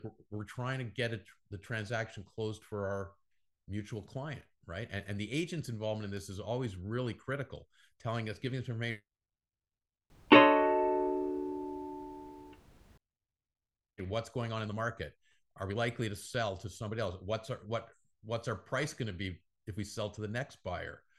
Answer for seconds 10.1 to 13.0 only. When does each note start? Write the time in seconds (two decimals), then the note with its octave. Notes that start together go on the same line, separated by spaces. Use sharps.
10.32 D4 F#4 A4 C#5 D#5 C6